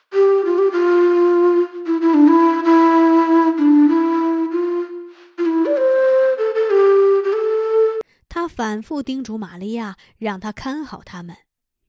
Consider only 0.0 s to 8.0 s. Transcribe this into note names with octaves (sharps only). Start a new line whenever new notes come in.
G4
F4
G4
F4
E4
E4
D4
E4
E4
D4
E4
F4
F4
E4
D5
C5
A4
A4
G4
G4
A4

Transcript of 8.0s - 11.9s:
他反复叮嘱玛利亚，让他看好他们，